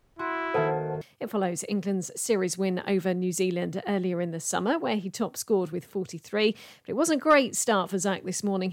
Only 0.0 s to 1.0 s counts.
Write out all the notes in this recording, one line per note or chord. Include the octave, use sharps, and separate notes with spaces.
E4 F#4 C6
D#3 A#3 A4 B4 C5 E5 F#5 A5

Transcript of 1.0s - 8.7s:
It follows England's series win over New Zealand earlier in the summer, where he top scored with 43. But it wasn't a great start for Zak this morning.